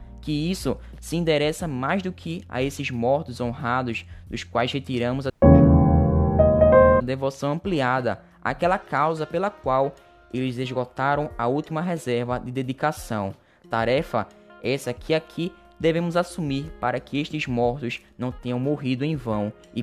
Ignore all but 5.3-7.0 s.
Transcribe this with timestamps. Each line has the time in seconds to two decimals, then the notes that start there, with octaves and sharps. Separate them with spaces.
5.42 E1 D#2 C#3 E3 C#5
6.39 D#5
6.61 D#5
6.72 C5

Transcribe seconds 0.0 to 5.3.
que isso se endereça mais do que a esses mortos honrados, dos quais retiramos a